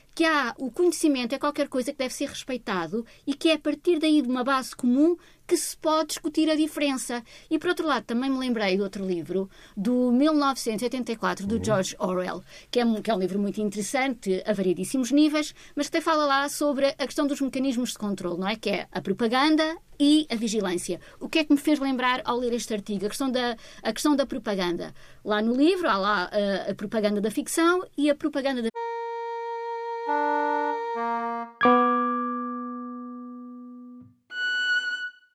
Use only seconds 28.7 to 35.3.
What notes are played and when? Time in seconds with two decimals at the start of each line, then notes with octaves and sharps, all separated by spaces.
28.76 A#4
30.07 D4
30.96 A#3
31.61 B3 D6 G#6
34.33 F#6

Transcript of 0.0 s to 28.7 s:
que há o conhecimento é qualquer coisa que deve ser respeitado e que é a partir daí de uma base comum que se pode discutir a diferença. E, por outro lado, também me lembrei de outro livro, do 1984, do George Orwell, que é, um, que é um livro muito interessante, a variedíssimos níveis, mas que até fala lá sobre a questão dos mecanismos de controle, não é? Que é a propaganda, e a vigilância. O que é que me fez lembrar ao ler este artigo? A questão da, a questão da propaganda. Lá no livro há lá a, eh, a propaganda da ficção e a propaganda da